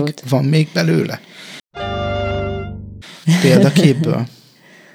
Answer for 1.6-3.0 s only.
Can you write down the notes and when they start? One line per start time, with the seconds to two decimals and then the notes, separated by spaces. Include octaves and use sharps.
1.76 G1 D2 G4 D5 F5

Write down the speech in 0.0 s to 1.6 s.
Még, van még belőle?